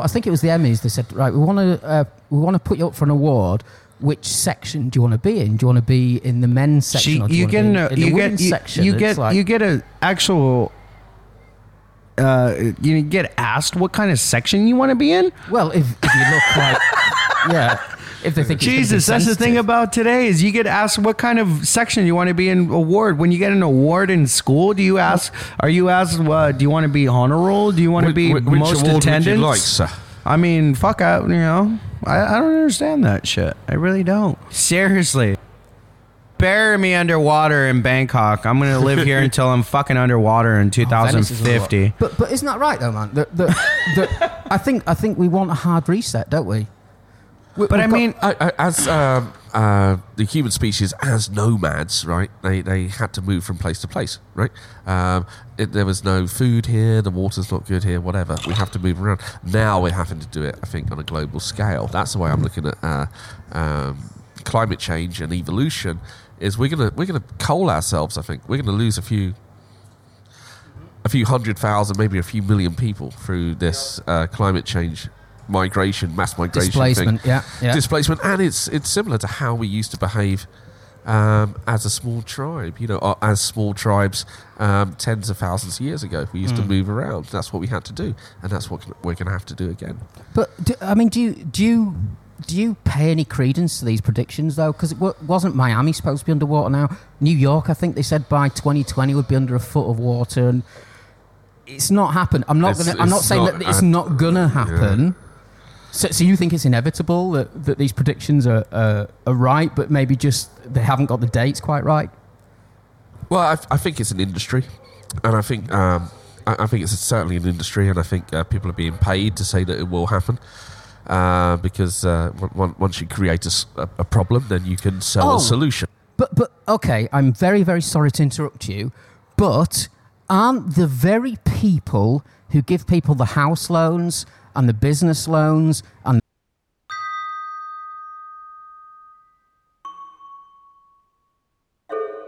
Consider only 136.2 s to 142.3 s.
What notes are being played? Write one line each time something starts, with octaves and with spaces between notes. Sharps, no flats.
D#6 G6 B6
C#6
G#4 A4 C5 C#5 E5 F5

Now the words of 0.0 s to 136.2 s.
What, I think it was the Emmys. They said, right, we want to uh, we want to put you up for an award. Which section do you want to be in? Do you want to be in the men's section She, you, you get be an, in, in you the get women's you, section? you get like- you get a actual. Uh, you get asked what kind of section you want to be in. well, if, if you look like, yeah, if they think it's gonna be Jesus, that's the thing about today is you get asked what kind of section you want to be in award. When you get an award in school, do you ask? Are you asked? Uh, do you want to be honor roll? Do you want to be Wh- which most award attendance? would you like, sir? I mean, fuck out. You know, I, I don't understand that shit. I really don't. Seriously. Bury me underwater in Bangkok. I'm gonna live here until I'm fucking underwater in Oh, Venice is a lot. 2050. But but isn't that right though, man? The, the, the, I think I think we want a hard reset, don't we? We- But I got- mean, I, I, as um, uh, the human species as nomads, right? They they had to move from place to place, right? Um, it, there was no food here, the water's not good here, whatever. We have to move around. Now we're having to do it, I think, on a global scale. That's the way I'm looking at uh, um, climate change and evolution. Is we're gonna we're gonna coal ourselves. I think we're gonna lose a few a few hundred thousand, maybe a few million people through this uh, climate change migration, mass migration Displacement, yeah, yeah. displacement, and it's it's similar to how we used to behave um, as a small tribe. You know, as small tribes um, tens of thousands of years ago, we used to Hmm. move around. That's what we had to do, and that's what we're going to have to do again. But do, I mean, do you do you do you pay any credence to these predictions though? Because it w- wasn't Miami supposed to be underwater now? New York, I think they said by 2020 would be under a foot of water, and it's not happened. I'm not It's- gonna. I'm not saying not that it's not gonna happen. So, so you think it's inevitable that, that these predictions are, uh, are right, but maybe just they haven't got the dates quite right? Well, I, I think it's an industry, and I think um, I, I think it's certainly an industry, and I think uh, people are being paid to say that it will happen. Uh, because uh, on- on- once you create a problem, then you can sell Oh. a solution. But but okay, I'm very very sorry to interrupt you, but aren't the very people who give people the house loans and the business loans and